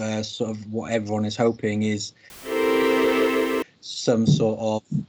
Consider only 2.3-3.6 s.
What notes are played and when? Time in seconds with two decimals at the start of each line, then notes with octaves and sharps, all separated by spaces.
2.46 C4 E4 G4 A4 A#4 C5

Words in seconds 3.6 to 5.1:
some sort of